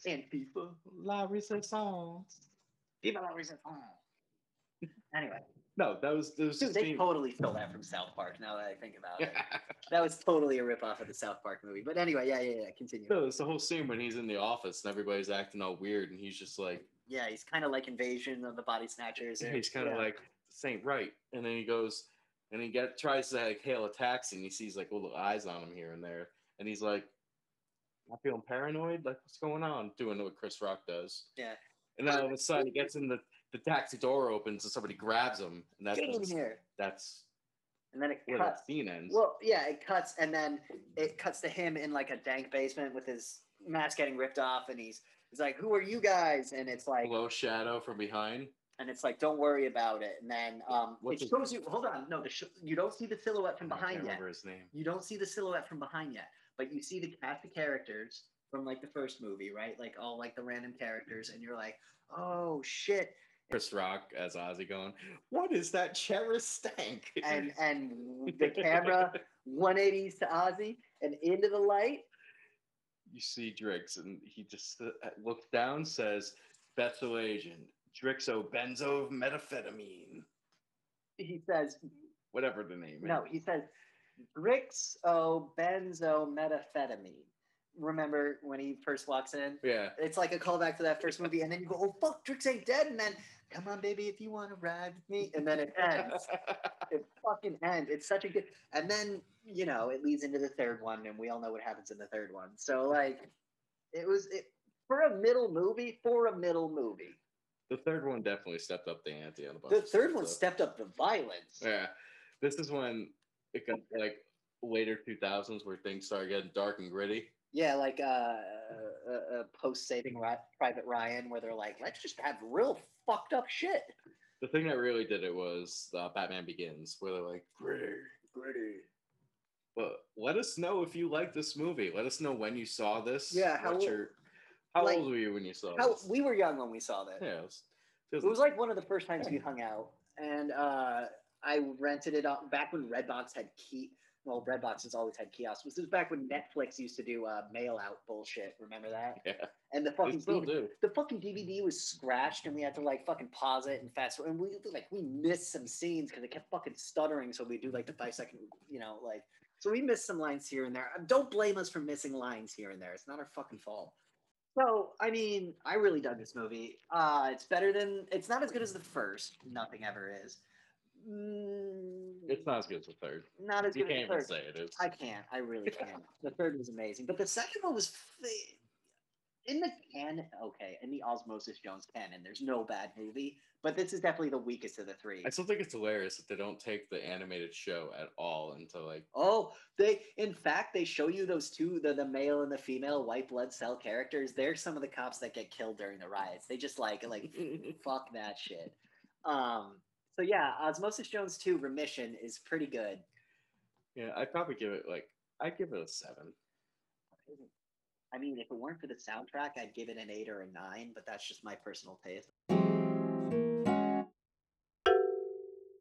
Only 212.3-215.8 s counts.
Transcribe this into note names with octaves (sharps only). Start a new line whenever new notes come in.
E3 F#3 G#3 C4 G4
A3 A#3
G#3 C#4 F#4 C#5 F#5
F#4 G4 A4 B4 F5 F#5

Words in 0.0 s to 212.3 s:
Antifa. La resistance. Viva la resistance. Anyway, No, that was there was dude, they totally stole that from South Park. Now that I think about it, that was totally a ripoff of the South Park movie. But anyway, yeah, yeah, yeah. Continue. no, it's the whole scene when he's in the office and everybody's acting all weird and he's just like Yeah, he's kind of like Invasion of the Body Snatchers. or- he's kind of yeah. like this ain't right. And then he goes and he get tries to like hail a taxi and he sees like little eyes on him here and there. And he's like, I'm feeling paranoid. Like, what's going on? Doing what Chris Rock does. Yeah. And then all of a sudden he gets in the, the taxi door opens and somebody grabs him. And that's get in here, that's and then it where that cuts. scene ends. Well, yeah, it cuts, and then it cuts to him in like a dank basement with his mask getting ripped off, and he's he's like, "Who are you guys?" And it's like, Low shadow from behind. and it's like, "Don't worry about it." And then um, What's it shows you. Hold on, no, the sh- you don't see the silhouette from behind yet. remember his name. You don't see the silhouette from behind yet, but you see the cast of characters from like the first movie, right? Like all like the random characters, and you're like, "Oh shit!" Chris Rock as Ozzy going, What is that cherished stank? And and the camera 180s to Ozzy and into the light. You see Drix and he just uh, looks down, says, Bethel agent, Drixobenzo methamphetamine, He says, whatever the name is. No, is. he says Brixobenzomethamphetamine. Remember when he first walks in? Yeah. It's like a callback to that first movie, and then you go, "Oh fuck, Drix ain't dead," and then, "Come on, baby, if you want to ride with me," and then it ends. it fucking ends. It's such a good, and then you know it leads into the third one, and we all know what happens in the third one. So like, it was it for a middle movie. For a middle movie, the third one definitely stepped up the ante on a bunch the third one stepped up the violence. Yeah. This is when it got like later 2000s where things started getting dark and gritty. Yeah, like uh, uh, uh, post Saving Ri- Private Ryan, where they're like, let's just have real fucked up shit. The thing that really did it was uh, Batman Begins, where they're like, gritty, gritty. But let us know if you like this movie. Let us know when you saw this. Yeah, how old- your, how like, old were you when you saw How this? we were young when we saw that. yeah, it was, It was like one of the first times we hung out, and uh, I rented it out back when Redbox had key. Well, Redbox has always had kiosks. This was back when Netflix used to do uh, mail out bullshit. Remember that? yeah, And the fucking DVD, do. the fucking DVD was scratched, and we had to like fucking pause it and fast forward. And we like we missed some scenes because it kept fucking stuttering. So we do like the five second, you know, like so we missed some lines here and there. Don't blame us for missing lines here and there. It's not our fucking fault. So I mean, I really dug this movie. Uh, it's better than. It's not as good as the first. Nothing ever is. Mm, It's not as good as the third. not as You good as the third. say it is. I can't. I really can't. the third was amazing, but the second one was f- in the canon. Okay, in the Osmosis Jones canon, there's no bad movie, but this is definitely the weakest of the three. I still think it's hilarious that they don't take the animated show at all into like Oh, they in fact they show you those two the, the male and the female white blood cell characters. They're some of the cops that get killed during the riots. They just like like fuck that shit. Um so yeah, Osmosis Jones 2 Remission is pretty good. yeah. I'd probably give it like I'd give it a seven. I mean, if it weren't for the soundtrack, I'd give it an eight or a nine, but that's just my personal taste.